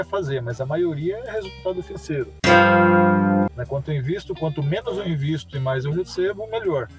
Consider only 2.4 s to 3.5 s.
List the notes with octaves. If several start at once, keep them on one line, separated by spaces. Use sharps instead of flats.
G2 F3